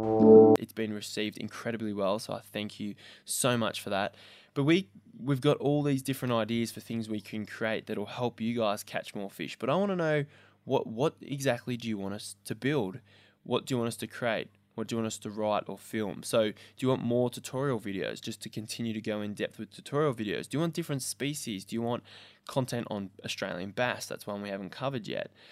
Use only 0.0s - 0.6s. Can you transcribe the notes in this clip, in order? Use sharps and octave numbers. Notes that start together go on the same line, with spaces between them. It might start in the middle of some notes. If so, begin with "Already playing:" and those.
Already playing: A2
A3 D4 A4